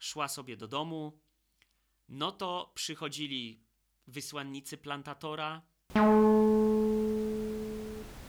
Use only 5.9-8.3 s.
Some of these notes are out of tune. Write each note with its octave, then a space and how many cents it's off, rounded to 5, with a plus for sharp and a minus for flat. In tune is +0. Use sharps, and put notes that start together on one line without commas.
A3 -35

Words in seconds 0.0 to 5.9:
szła sobie do domu, no to przychodzili wysłannicy plantatora,